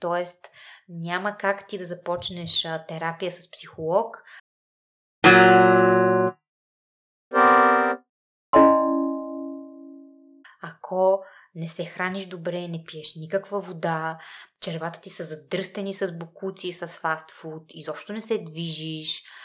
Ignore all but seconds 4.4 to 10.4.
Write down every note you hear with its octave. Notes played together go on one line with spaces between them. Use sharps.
A#2 F#3
B3 C4 G4 A#4 C5 D5
C#4 E4 D5 D#5 G#5 C6